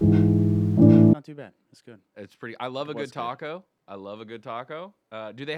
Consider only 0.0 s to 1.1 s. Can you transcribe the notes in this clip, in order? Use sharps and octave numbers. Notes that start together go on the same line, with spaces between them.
G#2 E3 G#3
A2 E3 A3 D4